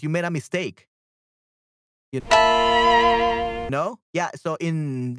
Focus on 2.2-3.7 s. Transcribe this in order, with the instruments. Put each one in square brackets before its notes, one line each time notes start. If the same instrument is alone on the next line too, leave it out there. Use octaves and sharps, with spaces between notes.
[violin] A#3 F4 [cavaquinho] E5 A5 [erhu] B5